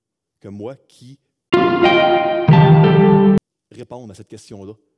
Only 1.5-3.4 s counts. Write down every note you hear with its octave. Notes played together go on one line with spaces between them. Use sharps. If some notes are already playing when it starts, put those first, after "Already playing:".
F4
F4 D#5 G5
D#3 F3 G4 A5
G3 G4 A4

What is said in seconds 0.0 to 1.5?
que moi qui